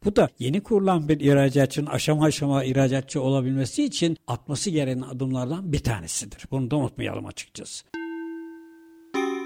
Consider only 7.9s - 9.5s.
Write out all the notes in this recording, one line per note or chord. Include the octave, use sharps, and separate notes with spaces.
E4
C#4 F#4 G4 G5 D#6 D7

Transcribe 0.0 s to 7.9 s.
Bu da yeni kurulan bir ihracatçının aşama aşama ihracatçı olabilmesi için atması gereken adımlardan bir tanesidir. Bunu da unutmayalım açıkçası.